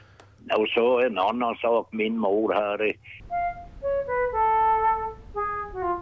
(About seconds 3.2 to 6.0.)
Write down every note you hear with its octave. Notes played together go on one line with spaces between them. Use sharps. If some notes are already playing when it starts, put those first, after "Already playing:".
F5
C#5
B4
A4
G#4
F#4
F4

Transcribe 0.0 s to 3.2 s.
Och så en annan sak, min mor här i,